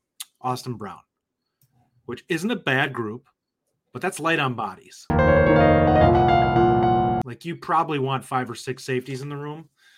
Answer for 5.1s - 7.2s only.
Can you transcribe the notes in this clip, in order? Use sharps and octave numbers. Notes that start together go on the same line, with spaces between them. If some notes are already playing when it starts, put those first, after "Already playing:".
Already playing: F1 D#2 D#3 A#3
C5
C#5
C5
F1 D#2 D#3 A#3 C#5
F5
D#5
F#5
D#5
C2 A#2 F3 F5
F#5
F5
F5
C2 A#2 F3 F#5
F#5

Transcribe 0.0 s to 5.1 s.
Austin Brown, which isn't a bad group, but that's light on bodies.